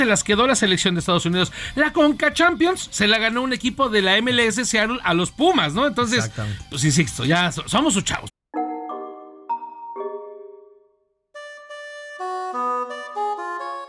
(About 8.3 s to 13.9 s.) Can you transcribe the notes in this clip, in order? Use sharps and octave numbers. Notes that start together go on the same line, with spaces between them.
D#4 E4 A#4 F#5
G4 D#5 C6 D6
A#5
G4 G#4 D#5
D5
D5
F#4
B3
D5
G#4
F4
C#5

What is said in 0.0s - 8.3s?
se las quedó la selección de Estados Unidos, la Conca Champions se la ganó un equipo de la MLS Seattle a los Pumas, ¿no? Entonces, Exactamente. pues insisto, ya so- somos sus chavos.